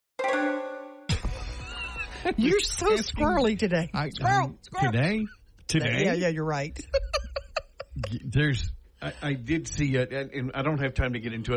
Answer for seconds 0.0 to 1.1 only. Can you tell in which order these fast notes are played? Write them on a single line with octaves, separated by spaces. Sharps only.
C5 G4 C#5 D4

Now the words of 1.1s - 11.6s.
You're so squirrely today. I, squirrel, squirrel. Today? Today? Yeah, yeah, you're right. There's, I, I did see it, and, and I don't have time to get into it.